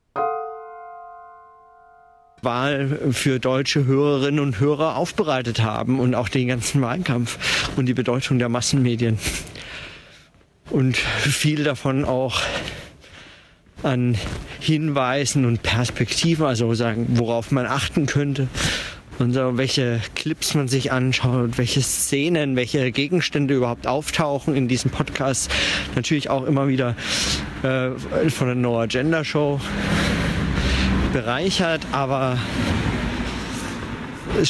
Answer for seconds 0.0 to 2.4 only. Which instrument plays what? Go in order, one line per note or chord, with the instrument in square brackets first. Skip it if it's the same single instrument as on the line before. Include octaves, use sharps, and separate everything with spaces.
[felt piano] A4 F5 F#5 C6 D#6